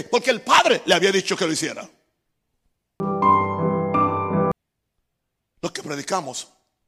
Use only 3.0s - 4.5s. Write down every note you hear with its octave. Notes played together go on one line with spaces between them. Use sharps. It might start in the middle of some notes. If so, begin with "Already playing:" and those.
Already playing: G2 E3 G3 D6
G2 C6
E3 G3
G2 D6
E3 G3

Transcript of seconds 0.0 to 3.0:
Porque el Padre le había dicho que lo hiciera